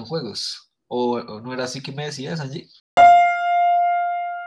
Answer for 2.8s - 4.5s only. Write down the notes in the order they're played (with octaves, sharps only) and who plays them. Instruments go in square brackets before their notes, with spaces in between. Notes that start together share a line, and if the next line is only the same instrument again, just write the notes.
[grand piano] F5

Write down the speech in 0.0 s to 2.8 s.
en juegos. O, no era así que me decías, Angie,